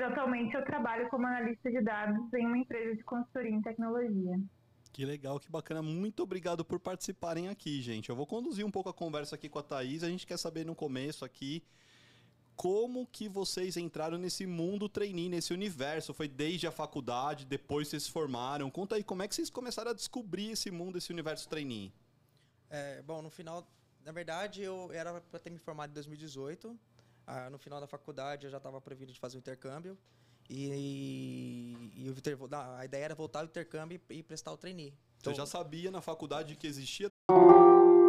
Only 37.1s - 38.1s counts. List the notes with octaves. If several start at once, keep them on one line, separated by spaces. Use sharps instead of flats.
F#3
F3
F4
G4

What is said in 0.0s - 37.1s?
atualmente eu trabalho como analista de dados em uma empresa de consultoria em tecnologia. Que legal, que bacana. Muito obrigado por participarem aqui, gente. Eu vou conduzir um pouco a conversa aqui com a Thaís. A gente quer saber no começo aqui como que vocês entraram nesse mundo trainee, nesse universo? Foi desde a faculdade, depois vocês se formaram? Conta aí, como é que vocês começaram a descobrir esse mundo, esse universo trainee? É, bom, no final na verdade, eu era para ter me formado em 2018. Ah, no final da faculdade, eu já estava previsto de fazer o intercâmbio. E, e, e a ideia era voltar ao intercâmbio e, e prestar o trainee. Então, Você já sabia na faculdade que existia